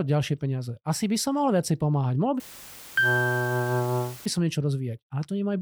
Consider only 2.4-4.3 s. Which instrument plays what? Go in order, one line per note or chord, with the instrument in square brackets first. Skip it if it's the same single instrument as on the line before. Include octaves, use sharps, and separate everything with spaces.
[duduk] B2 [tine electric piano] G6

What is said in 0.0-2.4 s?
ďalšie peniaze? Asi by som mal viacej pomáhať, mohol